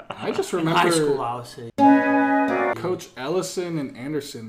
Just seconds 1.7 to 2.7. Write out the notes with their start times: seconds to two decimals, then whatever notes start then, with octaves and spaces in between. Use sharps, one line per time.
1.78 C#4 B4 D#5 G#5
2.14 B4 D#5 G#5
2.48 C4 F#4 A#4 D5 F5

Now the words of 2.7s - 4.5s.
Coach Ellison and Anderson.